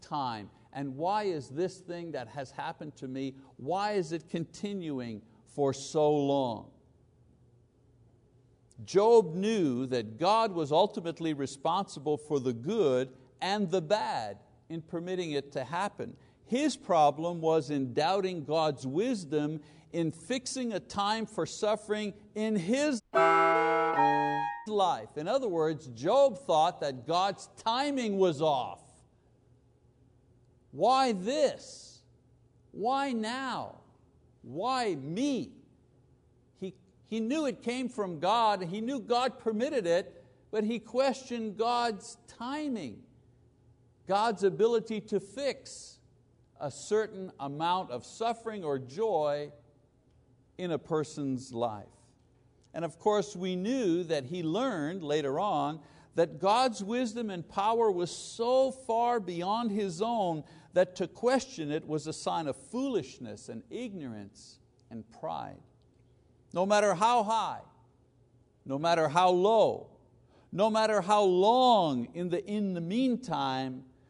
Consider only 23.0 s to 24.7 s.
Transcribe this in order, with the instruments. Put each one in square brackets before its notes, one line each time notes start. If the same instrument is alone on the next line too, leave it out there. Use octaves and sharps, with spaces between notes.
[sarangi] E3 [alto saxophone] G4 [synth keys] E5 E6
[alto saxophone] A#4
[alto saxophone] D3 [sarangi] G#5 [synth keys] A#5 A#6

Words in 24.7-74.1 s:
life. In other words, Job thought that God's timing was off. Why this? Why now? Why me? He, he knew it came from God, he knew God permitted it, but he questioned God's timing, God's ability to fix a certain amount of suffering or joy in a person's life. And of course, we knew that he learned later on that God's wisdom and power was so far beyond his own that to question it was a sign of foolishness and ignorance and pride. No matter how high, no matter how low, no matter how long in the, in the meantime,